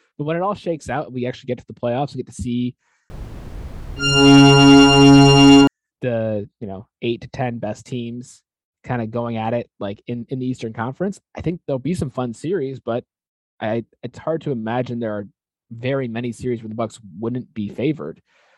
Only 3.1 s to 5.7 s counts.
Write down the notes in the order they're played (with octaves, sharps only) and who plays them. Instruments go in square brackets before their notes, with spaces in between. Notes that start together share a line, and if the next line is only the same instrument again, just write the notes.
[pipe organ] C#3 F6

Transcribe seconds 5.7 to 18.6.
the you know eight to ten best teams kind of going at it like in in the Eastern Conference. I think there'll be some fun series, but I it's hard to imagine there are very many series where the Bucks wouldn't be favored.